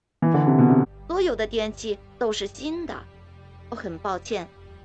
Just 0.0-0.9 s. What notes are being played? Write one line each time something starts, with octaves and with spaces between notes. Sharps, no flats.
E3
D3
C3
B2
C3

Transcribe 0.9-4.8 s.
所有的电器都是新的。”我很抱歉，